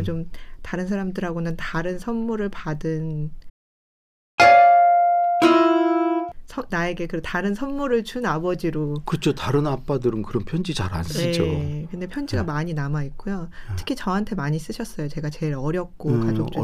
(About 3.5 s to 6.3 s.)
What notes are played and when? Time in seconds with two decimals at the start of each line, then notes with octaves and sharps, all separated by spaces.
4.40 C#5 D5 F5 G#5
5.42 E4 F4 D#5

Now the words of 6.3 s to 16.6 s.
서, 나에게 그 다른 선물을 준 아버지로. 그렇죠. 다른 아빠들은 그런 편지 잘 안 쓰죠. 네. 근데 편지가 네. 많이 남아 있고요. 네. 특히 저한테 많이 쓰셨어요. 제가 제일 어렸고 음, 가족 중에서.